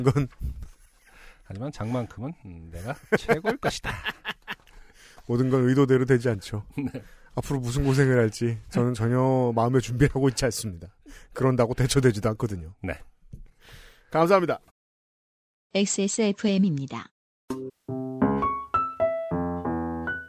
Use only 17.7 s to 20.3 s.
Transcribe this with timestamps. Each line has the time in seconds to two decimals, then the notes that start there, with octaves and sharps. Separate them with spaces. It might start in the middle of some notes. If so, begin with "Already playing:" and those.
17.88 C3
18.22 C#2
18.42 C#6
18.74 E6
19.00 E5
19.31 F2
19.65 E2
20.07 F#6